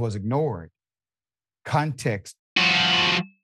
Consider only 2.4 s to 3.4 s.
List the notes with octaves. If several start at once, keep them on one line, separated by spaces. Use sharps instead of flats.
F3 F#4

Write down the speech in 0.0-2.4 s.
was ignored, context